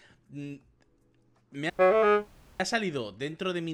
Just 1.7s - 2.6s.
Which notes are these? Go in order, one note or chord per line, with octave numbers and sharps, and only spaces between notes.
F#3
A3
G#3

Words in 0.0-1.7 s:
Mm, me